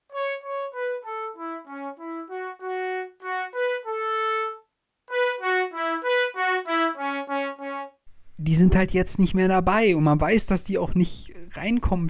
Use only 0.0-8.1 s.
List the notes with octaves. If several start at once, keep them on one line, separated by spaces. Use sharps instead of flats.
C#5
C#5
B4
A4
E4
C#4
E4
F#4
F#4
F#4
B4
A4
B4
F#4
E4
B4
F#4
E4
C#4
C#4
C#4